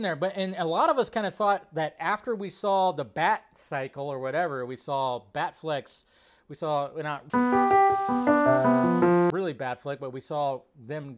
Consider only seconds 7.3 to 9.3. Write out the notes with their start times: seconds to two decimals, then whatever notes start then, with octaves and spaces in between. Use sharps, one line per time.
7.33 B3
7.52 G4
7.71 G4
7.90 G4
8.09 B3
8.27 D4
8.46 C3
8.64 B3
8.83 F3
9.02 F3